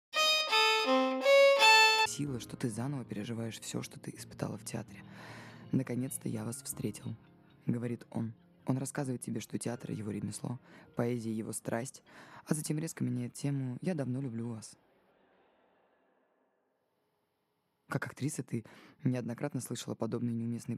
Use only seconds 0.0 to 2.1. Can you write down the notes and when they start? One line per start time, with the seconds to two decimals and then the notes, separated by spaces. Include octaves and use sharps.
0.14 D#5 D#6
0.49 A4 D#6
0.86 C4
1.22 C#5
1.58 A4 A5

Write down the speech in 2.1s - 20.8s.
силы, что ты заново переживаешь все, что ты испытала в театре. Наконец-то я вас встретил.— говорит он. Он рассказывает тебе, что театр— его ремесло, поэзия— его страсть, а затем резко меняет тему «Я давно люблю вас». Как актриса ты неоднократно слышала подобные неуместные